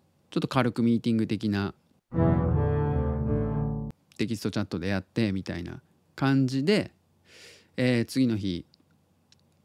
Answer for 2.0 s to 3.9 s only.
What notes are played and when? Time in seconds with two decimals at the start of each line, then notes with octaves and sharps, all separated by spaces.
2.14 F#1 E2 B2 E3
2.52 A1 A2 D3
2.90 D2 C3
3.27 A1 A2 D3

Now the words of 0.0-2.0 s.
ちょっと軽くミーティング的な